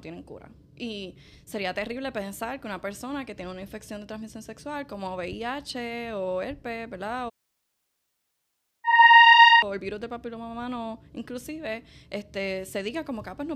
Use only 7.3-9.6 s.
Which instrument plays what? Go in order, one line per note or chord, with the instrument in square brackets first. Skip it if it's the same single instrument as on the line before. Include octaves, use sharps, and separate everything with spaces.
[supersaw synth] A#5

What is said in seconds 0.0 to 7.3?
tienen cura. Y sería terrible pensar que una persona que tiene una infección de transmisión sexual, como VIH o herpes, ¿verdad?